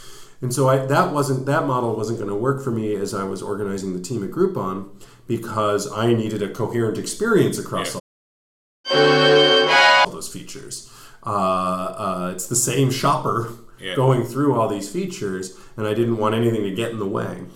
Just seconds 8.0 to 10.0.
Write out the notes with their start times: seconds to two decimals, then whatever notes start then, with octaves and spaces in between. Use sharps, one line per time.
8.88 D3 C4 F#4 C#5 G6
9.67 C#5 D#5 F5 F#5 G#5 B5